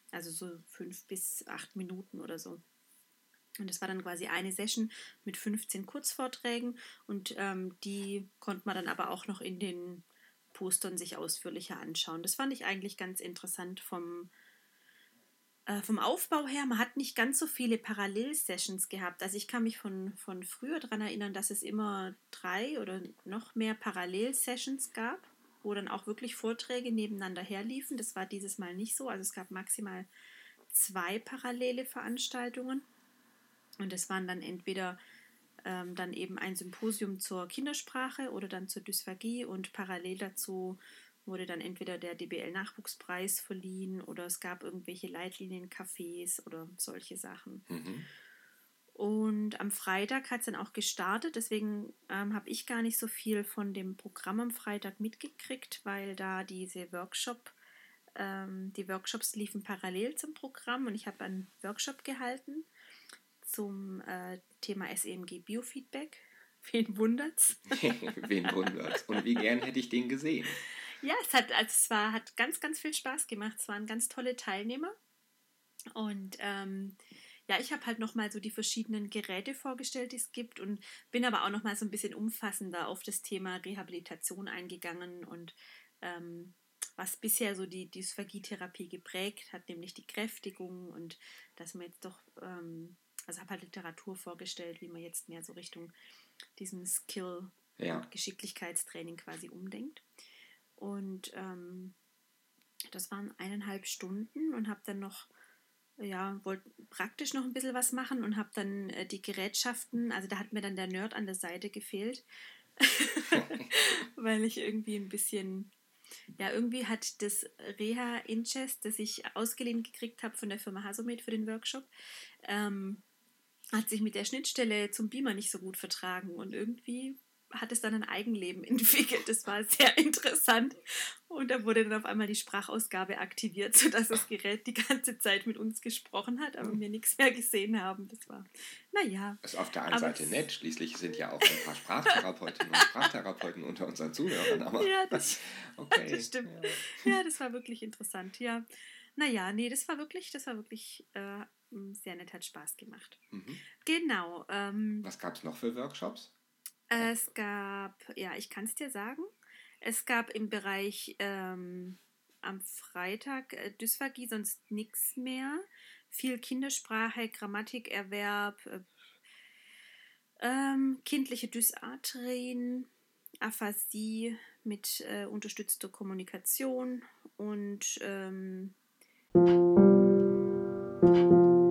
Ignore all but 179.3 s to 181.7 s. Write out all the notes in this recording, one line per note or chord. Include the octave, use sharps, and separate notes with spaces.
F3
G3
F3
F3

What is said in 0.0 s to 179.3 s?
Also so fünf bis acht Minuten oder so. Und das war dann quasi eine Session mit 15 Kurzvorträgen und ähm, die konnte man dann aber auch noch in den Postern sich ausführlicher anschauen. Das fand ich eigentlich ganz interessant vom, äh, vom Aufbau her. Man hat nicht ganz so viele Parallelsessions gehabt. Also ich kann mich von, von früher daran erinnern, dass es immer drei oder noch mehr Parallelsessions gab, wo dann auch wirklich Vorträge nebeneinander herliefen. Das war dieses Mal nicht so. Also es gab maximal zwei parallele Veranstaltungen. Und es waren dann entweder ähm, dann eben ein Symposium zur Kindersprache oder dann zur Dysphagie und parallel dazu wurde dann entweder der DBL-Nachwuchspreis verliehen oder es gab irgendwelche Leitlinien-Cafés oder solche Sachen. Mhm. Und am Freitag hat es dann auch gestartet, deswegen ähm, habe ich gar nicht so viel von dem Programm am Freitag mitgekriegt, weil da diese Workshop, ähm, die Workshops liefen parallel zum Programm und ich habe einen Workshop gehalten zum äh, Thema SEMG Biofeedback. Wen wundert's? Wen wundert's? Und wie gern hätte ich den gesehen? Ja, es hat, also es war, hat ganz, ganz viel Spaß gemacht. Es waren ganz tolle Teilnehmer. Und ähm, ja, ich habe halt nochmal so die verschiedenen Geräte vorgestellt, die es gibt und bin aber auch nochmal so ein bisschen umfassender auf das Thema Rehabilitation eingegangen und ähm, was bisher so die Dysphagietherapie geprägt hat, nämlich die Kräftigung und dass man jetzt doch ähm, also habe halt Literatur vorgestellt, wie man jetzt mehr so Richtung diesem Skill- ja. und Geschicklichkeitstraining quasi umdenkt. Und ähm, das waren eineinhalb Stunden und habe dann noch, ja, wollte praktisch noch ein bisschen was machen und habe dann äh, die Gerätschaften, also da hat mir dann der Nerd an der Seite gefehlt, weil ich irgendwie ein bisschen ja, irgendwie hat das Reha Inchest, das ich ausgeliehen gekriegt habe von der Firma Hasomed für den Workshop, ähm, hat sich mit der Schnittstelle zum Beamer nicht so gut vertragen und irgendwie hat es dann ein Eigenleben entwickelt. Das war sehr interessant. Und da wurde dann auf einmal die Sprachausgabe aktiviert, sodass das Gerät die ganze Zeit mit uns gesprochen hat, aber wir nichts mehr gesehen haben. Das war, naja. Das ist auf der einen Seite nett. Schließlich sind ja auch ein paar Sprachtherapeutinnen und Sprachtherapeuten unter unseren Zuhörern. Aber ja, das, okay. das stimmt. Ja. ja, das war wirklich interessant. Ja. Naja, nee, das war wirklich, das war wirklich äh, sehr nett, hat Spaß gemacht. Mhm. Genau. Ähm, Was gab es noch für Workshops? Es gab, ja, ich kann es dir sagen, es gab im Bereich ähm, am Freitag äh, Dysphagie, sonst nichts mehr. Viel Kindersprache, Grammatikerwerb, äh, ähm, kindliche Dysarthrien, Aphasie mit äh, unterstützter Kommunikation und ähm,